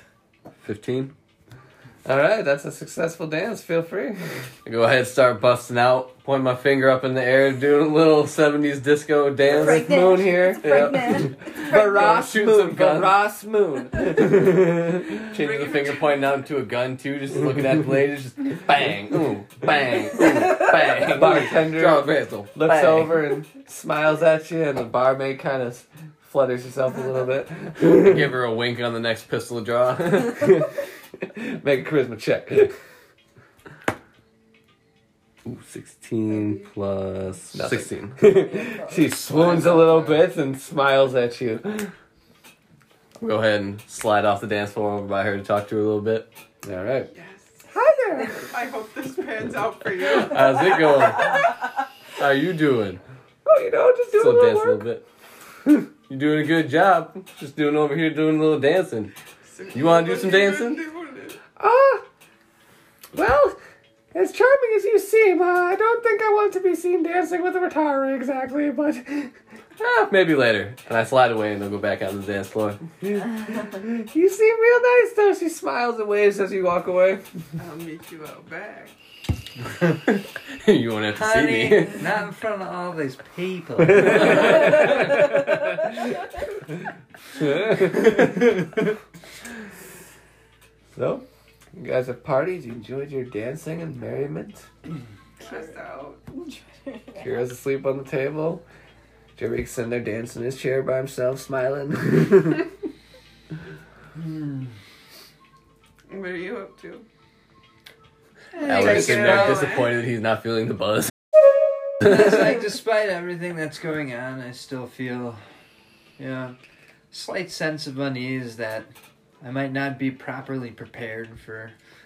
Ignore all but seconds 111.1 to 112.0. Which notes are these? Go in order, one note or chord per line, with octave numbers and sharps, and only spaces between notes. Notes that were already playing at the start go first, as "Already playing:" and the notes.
D#5
C#5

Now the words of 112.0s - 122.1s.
it's like, despite everything that's going on, I still feel, yeah, slight sense of unease that I might not be properly prepared for